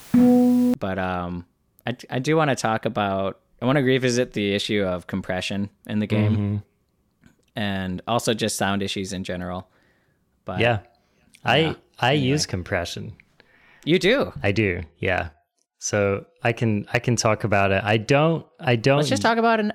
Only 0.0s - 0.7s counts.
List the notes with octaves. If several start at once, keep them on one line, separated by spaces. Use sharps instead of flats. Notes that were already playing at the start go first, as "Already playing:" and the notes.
B3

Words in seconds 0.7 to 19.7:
But um, I, I do want to talk about. I want to revisit the issue of compression in the game, Mm-hmm. and also just sound issues in general. But yeah. I Yeah. I use compression. you do. I do. Yeah. So I can I can talk about it. I don't I don't Let's just talk about it.